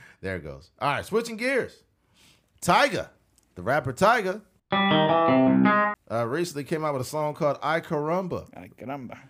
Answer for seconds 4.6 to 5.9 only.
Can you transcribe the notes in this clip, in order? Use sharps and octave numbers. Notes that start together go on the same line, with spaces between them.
G3
D#3
E3
C3
C2
G#3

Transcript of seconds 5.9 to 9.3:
uh, recently came out with a song called "Ay Caramba," Ay, caramba.